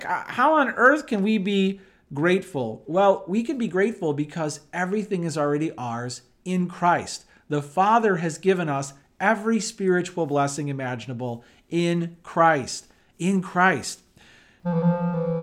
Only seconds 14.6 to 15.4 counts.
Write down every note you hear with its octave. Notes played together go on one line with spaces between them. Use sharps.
F3
E3
F3
E3